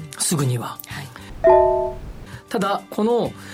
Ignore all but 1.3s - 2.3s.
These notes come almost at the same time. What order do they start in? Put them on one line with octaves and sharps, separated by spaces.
E5 F#4 A5 D#5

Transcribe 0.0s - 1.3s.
すぐには、はい、